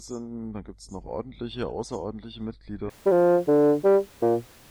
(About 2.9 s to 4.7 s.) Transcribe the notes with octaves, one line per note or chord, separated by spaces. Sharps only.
G3
F3
D3
G3
A#2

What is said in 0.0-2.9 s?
sind, dann gibt's noch ordentliche, außerordentliche Mitglieder.